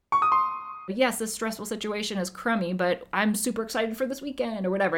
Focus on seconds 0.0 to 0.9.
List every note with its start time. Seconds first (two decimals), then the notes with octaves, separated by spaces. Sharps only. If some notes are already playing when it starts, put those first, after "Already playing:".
0.12 C#6
0.22 D#6
0.32 C6